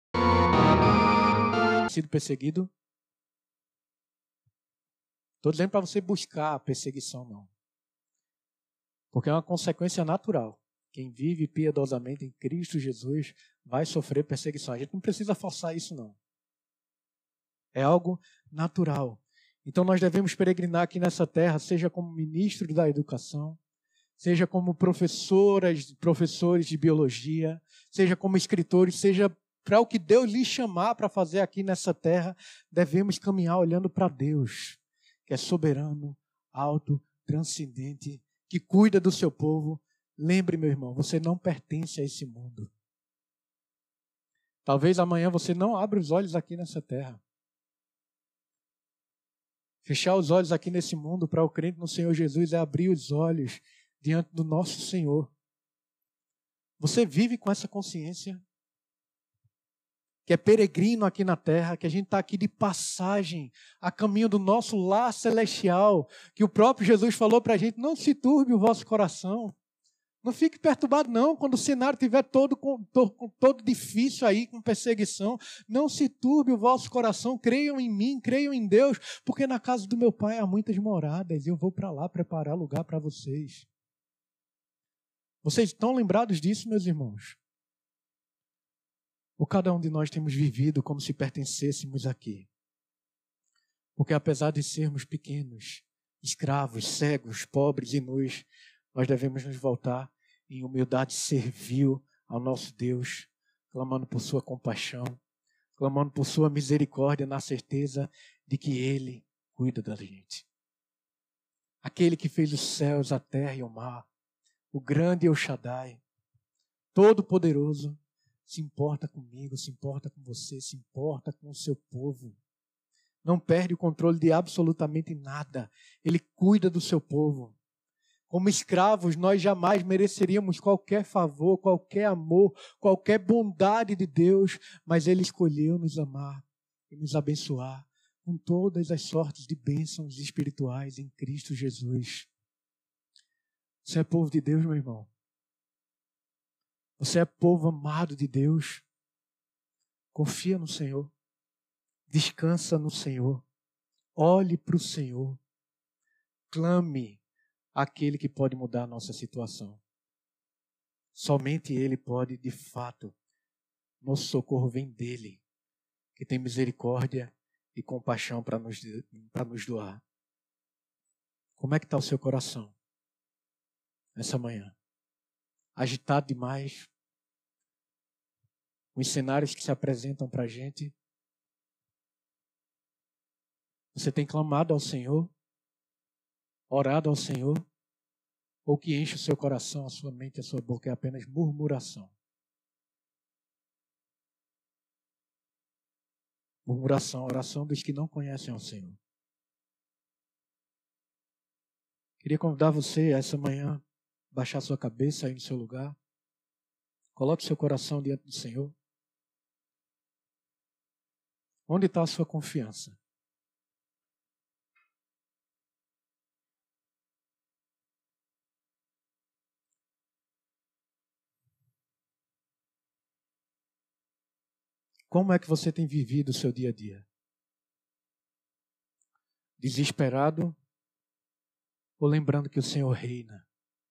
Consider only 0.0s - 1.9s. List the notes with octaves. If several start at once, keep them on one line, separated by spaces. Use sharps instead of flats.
F2 A#3 B3 C#6
E2 B2 F#3 G3 A#3 D#4
G#2 A#3 D6 D#6
A3 F4 F5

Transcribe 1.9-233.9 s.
sido perseguido? Estou dizendo para você buscar a perseguição, não. Porque é uma consequência natural. Quem vive piedosamente em Cristo Jesus vai sofrer perseguição. A gente não precisa forçar isso, não. É algo natural. Então nós devemos peregrinar aqui nessa terra, seja como ministro da educação, seja como professoras, professores de biologia, seja como escritores, seja para o que Deus lhe chamar para fazer aqui nessa terra, devemos caminhar olhando para Deus, que é soberano, alto, transcendente, que cuida do seu povo. Lembre, meu irmão, você não pertence a esse mundo. Talvez amanhã você não abra os olhos aqui nessa terra. Fechar os olhos aqui nesse mundo para o crente no Senhor Jesus é abrir os olhos diante do nosso Senhor. Você vive com essa consciência? Que é peregrino aqui na terra, que a gente está aqui de passagem, a caminho do nosso lar celestial, que o próprio Jesus falou para a gente: não se turbe o vosso coração. Não fique perturbado, não, quando o cenário estiver todo, todo, todo difícil aí, com perseguição. Não se turbe o vosso coração, creiam em mim, creiam em Deus, porque na casa do meu pai há muitas moradas e eu vou para lá preparar lugar para vocês. Vocês estão lembrados disso, meus irmãos? Ou cada um de nós temos vivido como se pertencêssemos aqui? Porque apesar de sermos pequenos, escravos, cegos, pobres e nus, nós devemos nos voltar em humildade servil ao nosso Deus, clamando por sua compaixão, clamando por sua misericórdia, na certeza de que Ele cuida da gente. Aquele que fez os céus, a terra e o mar, o grande El Shaddai, todo-poderoso, se importa comigo, se importa com você, se importa com o seu povo. Não perde o controle de absolutamente nada. Ele cuida do seu povo. Como escravos, nós jamais mereceríamos qualquer favor, qualquer amor, qualquer bondade de Deus, mas Ele escolheu nos amar e nos abençoar com todas as sortes de bênçãos espirituais em Cristo Jesus. Você é povo de Deus, meu irmão. Você é povo amado de Deus. Confia no Senhor. Descansa no Senhor. Olhe para o Senhor. Clame aquele que pode mudar a nossa situação. Somente Ele pode, de fato. Nosso socorro vem dele, que tem misericórdia e compaixão para nos, nos doar. Como é que está o seu coração nessa manhã? Agitado demais? Os cenários que se apresentam para a gente? Você tem clamado ao Senhor? orado ao Senhor, ou que enche o seu coração, a sua mente, a sua boca é apenas murmuração. Murmuração, oração dos que não conhecem ao Senhor. Queria convidar você essa manhã baixar sua cabeça aí no seu lugar. Coloque seu coração diante do Senhor. Onde está a sua confiança? Como é que você tem vivido o seu dia a dia? Desesperado ou lembrando que o Senhor reina,